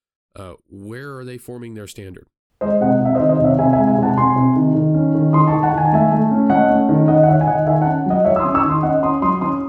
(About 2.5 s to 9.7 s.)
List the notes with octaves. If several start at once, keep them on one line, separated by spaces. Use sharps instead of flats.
G#3 C5 D#5
C3 D#5 F#5
C3 E5
C5 D#5
D#3
C5 D#5
C3
C#5 E5
C3 E5 G#5
E5 G#5
G#3
E5 G#5
C3 F#5 A5
C3 G#5 C6
C3
D#3
D#3
C#4
D#3
D#3 C6 D#6
A5 C#6
D#3
F#5 A5
D#3 G#5
A5
A3 E5 G#5
A3
C#4
A3 D#5 F#5
C#4
D#3
D#3 D#5 F#5
F#5
D#3 C#5 E5
G#5
D#3 D#5 F#5
D#3 E5 G#5
F#5 A5
C#4
F#3 D#5 F#5
F#3 C#5 E5
E6
C6 D#6
C#4
C#6 E6
D#3
C6 D#6
C#4 D#5 F#5
C#4 C6 D#6
F#3 C6 D#6
C#4 C6 D#6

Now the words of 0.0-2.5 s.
uh, where are they forming their standard?